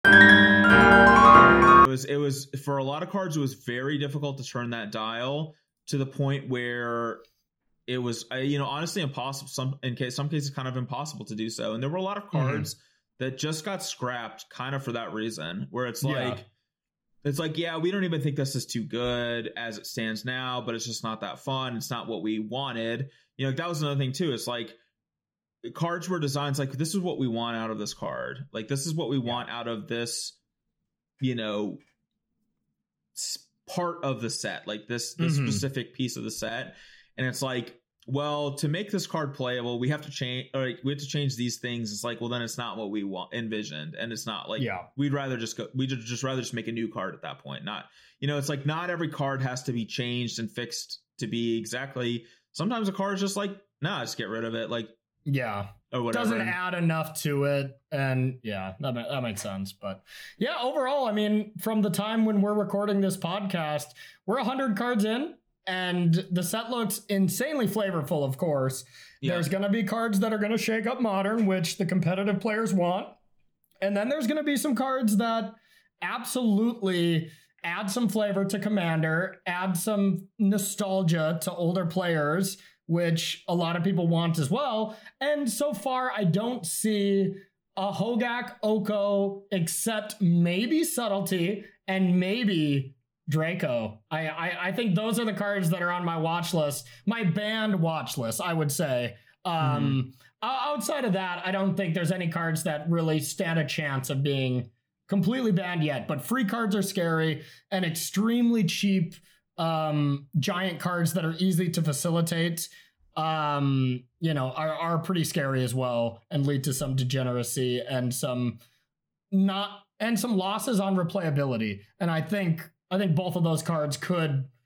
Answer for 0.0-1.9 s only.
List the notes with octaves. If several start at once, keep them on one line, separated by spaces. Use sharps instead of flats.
G#2 G3 G6
G#6
A#6
G#6
F6
C2 A#2 G3 G6
F6
G6
C6
C#6
D#6
C#2 C3 F3 F6
C#6
D#6